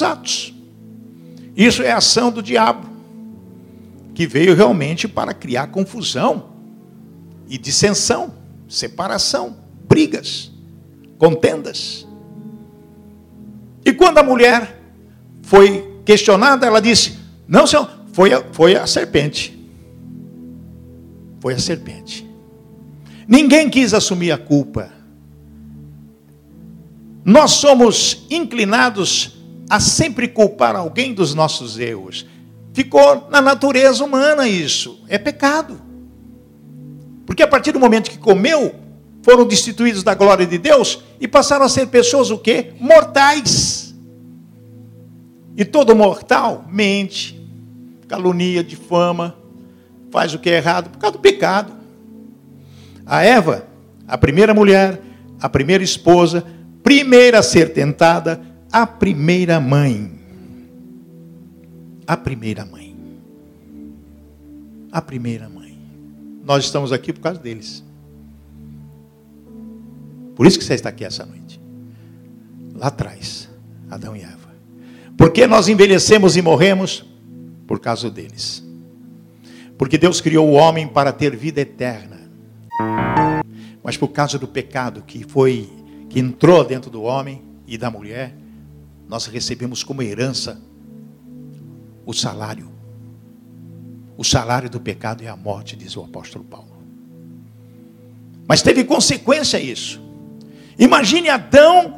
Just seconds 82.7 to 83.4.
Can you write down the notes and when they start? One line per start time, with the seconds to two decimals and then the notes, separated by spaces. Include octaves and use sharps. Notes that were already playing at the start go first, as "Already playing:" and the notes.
Already playing: A#5
82.79 A2
82.98 B1
83.16 D#3 A5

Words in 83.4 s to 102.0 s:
Mas por causa do pecado que foi que entrou dentro do homem e da mulher, nós recebemos como herança o salário. O salário do pecado é a morte, diz o apóstolo Paulo. Mas teve consequência isso. Imagine Adão,